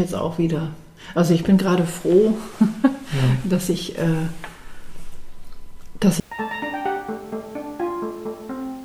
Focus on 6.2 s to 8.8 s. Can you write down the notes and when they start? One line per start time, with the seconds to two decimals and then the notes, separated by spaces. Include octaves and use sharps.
6.32 A#5
6.39 A3 A5
6.51 A#5
6.62 D4 A#5
6.74 G5
6.85 G4 F#5
7.09 A3
7.32 A3
7.55 D4
7.80 F4 G#5
8.02 A3
8.26 A3
8.49 C4